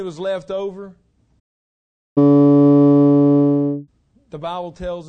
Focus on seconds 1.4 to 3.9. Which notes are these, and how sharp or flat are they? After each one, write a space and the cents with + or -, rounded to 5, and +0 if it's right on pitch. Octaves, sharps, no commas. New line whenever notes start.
D3 -45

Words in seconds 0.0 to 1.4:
was left over,